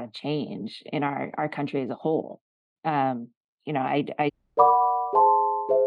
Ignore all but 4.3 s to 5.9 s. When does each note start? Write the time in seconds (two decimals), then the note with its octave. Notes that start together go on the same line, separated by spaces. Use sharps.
4.57 A#4 D5 F#5 B5 D6
5.13 G#4 C5 E5 A5 C6
5.69 G#4 C5 E5